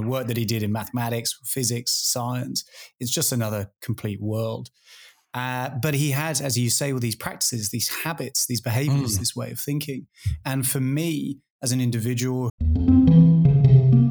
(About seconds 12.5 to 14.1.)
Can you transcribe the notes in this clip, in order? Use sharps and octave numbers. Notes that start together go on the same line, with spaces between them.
D#2
F2
C4
E3
C#3
C3
A#3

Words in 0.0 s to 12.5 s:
the work that he did in mathematics, physics, science, it's just another complete world. Uh, but he had, as you say, all these practices, these habits, these behaviors, mm. this way of thinking. And for me, as an individual